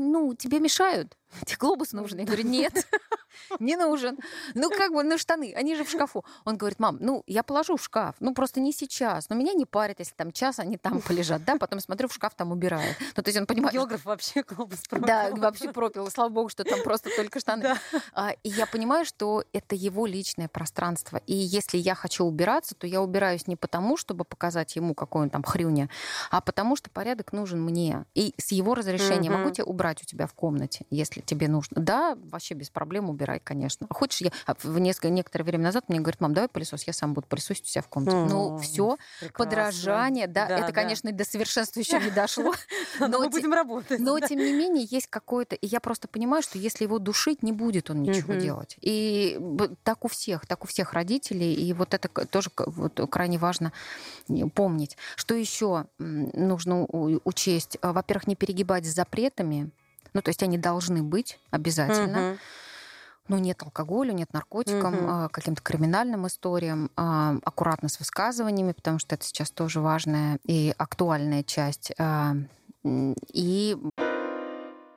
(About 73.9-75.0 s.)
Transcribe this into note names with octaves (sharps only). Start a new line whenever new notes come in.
C4 D4 D#4 F4 A#4 B4